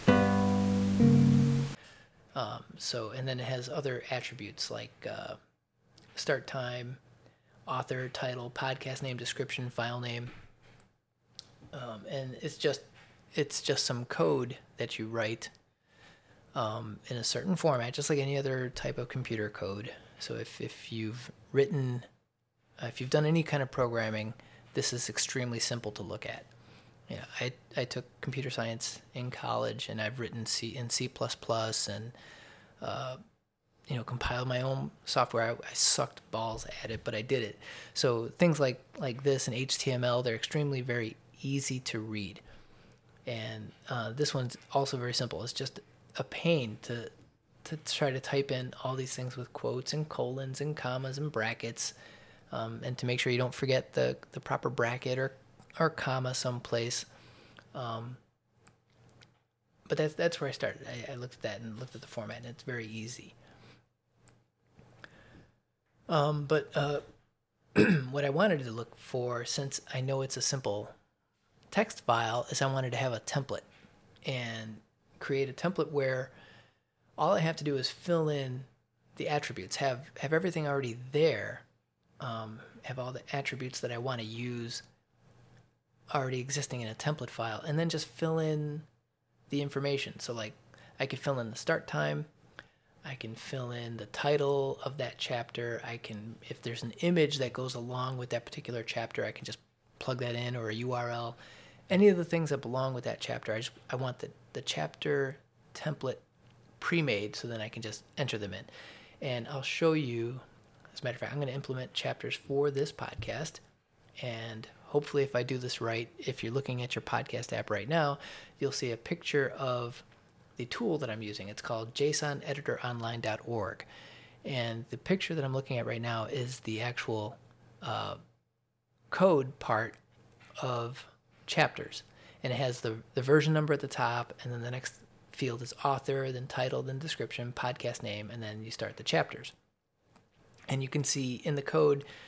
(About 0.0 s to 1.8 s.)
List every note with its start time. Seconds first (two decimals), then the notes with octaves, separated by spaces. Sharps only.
0.08 G2 B3
1.00 C#3 A#3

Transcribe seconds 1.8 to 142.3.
Um, so, and then it has other attributes like uh, start time, author, title, podcast name, description, file name. Um, and it's just it's just some code that you write um, in a certain format, just like any other type of computer code. So if, if you've written, uh, if you've done any kind of programming, this is extremely simple to look at. you know, I I took computer science in college, and I've written C in C and uh, you know compiled my own software. I, I, sucked balls at it, but I did it. So things like like this and HTML, they're extremely very easy to read, and uh, this one's also very simple. It's just a pain to to try to type in all these things with quotes and colons and commas and brackets, um, and to make sure you don't forget the the proper bracket or or comma someplace. Um, but that's that's where I started. I, I, looked at that and looked at the format, and it's very easy. Um, but uh, what I wanted to look for, since I know it's a simple text file, is I wanted to have a template and create a template where all I have to do is fill in the attributes, have have everything already there, um, have all the attributes that I want to use already existing in a template file, and then just fill in the information. So like I could fill in the start time, I can fill in the title of that chapter. I can if there's an image that goes along with that particular chapter, I can just plug that in or a URL. Any of the things that belong with that chapter, I just I want the, the chapter template pre-made so then I can just enter them in. And I'll show you, as a matter of fact, I'm going to implement chapters for this podcast. And hopefully, if I do this right, if you're looking at your podcast app right now, you'll see a picture of the tool that I'm using. It's called JSONEditorOnline.org. And the picture that I'm looking at right now is the actual uh, code part of chapters. And it has the, the version number at the top, and then the next field is author, then title, then description, podcast name, and then you start the chapters. And you can see in the code